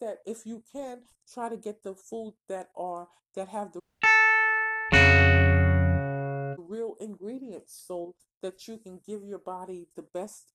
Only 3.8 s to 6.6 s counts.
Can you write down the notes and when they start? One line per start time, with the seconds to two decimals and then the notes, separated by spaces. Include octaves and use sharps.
4.03 A4
4.92 F2 C#3 F#4